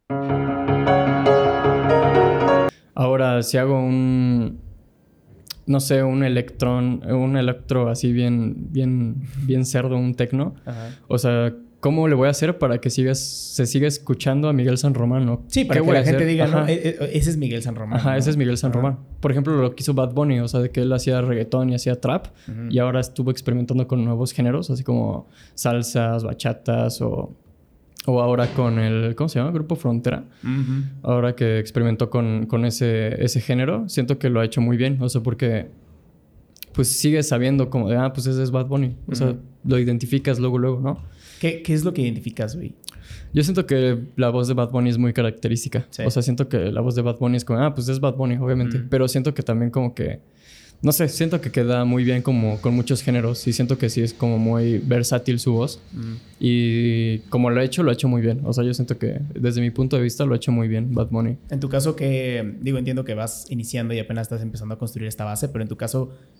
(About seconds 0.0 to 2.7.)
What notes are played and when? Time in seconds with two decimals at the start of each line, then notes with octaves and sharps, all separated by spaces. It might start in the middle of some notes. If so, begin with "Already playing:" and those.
0.10 C#3
0.29 C#2
0.48 C#3
0.68 C#2
0.86 C#2 C#5 F#5
1.07 C#3
1.25 C#3 G#4 C#5
1.45 C#2
1.64 C#2 G#4
1.84 C#2
1.89 A#4 D#5
2.02 C#2
2.15 F#4 A#4
2.21 C#2
2.40 C#3 A#4
2.48 C#5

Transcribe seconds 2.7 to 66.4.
ahora si hago un. No sé, un electrón, un electro así bien, bien, bien cerdo, un tecno. O sea, ¿cómo le voy a hacer para que sigas, se siga escuchando a Miguel San Román? ¿no? Sí, para ¿Qué que la gente hacer? diga, ¿no? Ajá. E- e- ese es Miguel San Román. Ajá, ¿no? ese es Miguel San Ajá. Román. Por ejemplo, lo que hizo Bad Bunny, o sea, de que él hacía reggaetón y hacía trap, y ahora estuvo experimentando con nuevos géneros, así como salsas, bachatas, o, o ahora con el, ¿cómo se llama? Grupo Frontera. Ahora que experimentó con, con ese, ese género, siento que lo ha hecho muy bien, o sea, porque pues sigues sabiendo como de, ah, pues ese es Bad Bunny, o sea, lo identificas luego, luego, ¿no? ¿Qué, qué es lo que identificas, güey? Yo siento que la voz de Bad Bunny es muy característica. Sí. O sea, siento que la voz de Bad Bunny es como, ah, pues es Bad Bunny, obviamente. Mm. Pero siento que también como que, no sé, siento que queda muy bien como con muchos géneros y siento que sí es como muy versátil su voz. Y como lo ha hecho, lo ha hecho muy bien. O sea, yo siento que desde mi punto de vista lo ha hecho muy bien Bad Bunny. En tu caso, que digo, entiendo que vas iniciando y apenas estás empezando a construir esta base, pero en tu caso,